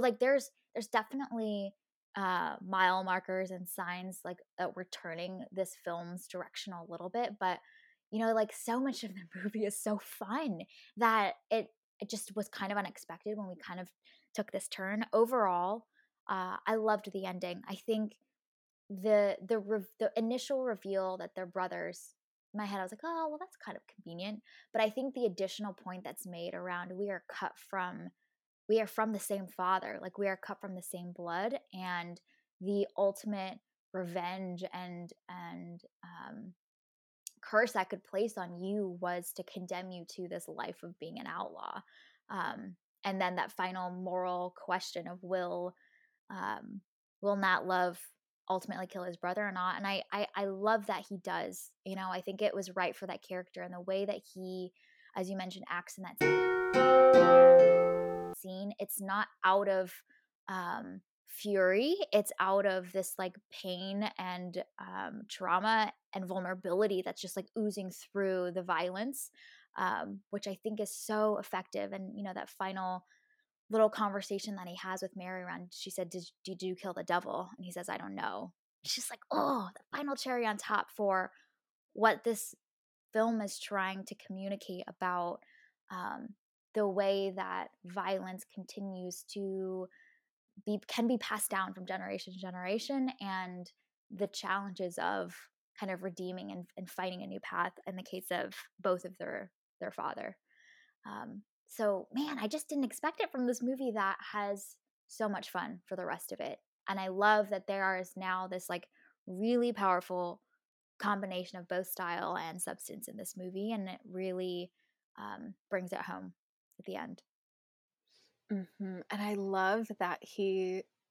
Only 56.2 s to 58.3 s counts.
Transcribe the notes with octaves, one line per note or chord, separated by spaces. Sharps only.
F#4 A#4
C4 F#4 G5
F3 C4 G4
A4